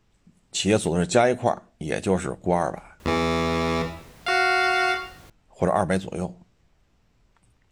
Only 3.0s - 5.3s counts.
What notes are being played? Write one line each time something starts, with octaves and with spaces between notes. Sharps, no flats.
E2 E3
F#4 F5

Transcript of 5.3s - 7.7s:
或者二百左右。